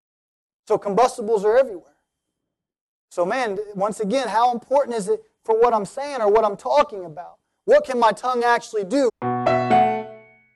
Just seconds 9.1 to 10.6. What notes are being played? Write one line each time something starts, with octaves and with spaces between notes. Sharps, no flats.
B2
B2 E5
A3 F#5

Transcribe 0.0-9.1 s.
So combustibles are everywhere. So, man, once again, how important is it for what I'm saying or what I'm talking about? What can my tongue actually do?